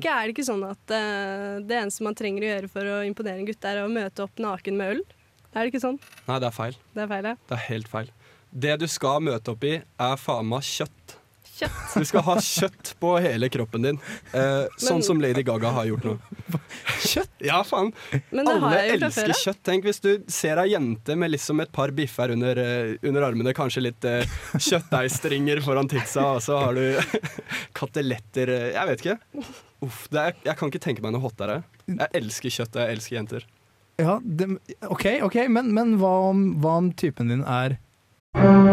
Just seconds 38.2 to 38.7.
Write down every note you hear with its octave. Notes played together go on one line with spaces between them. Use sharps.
G3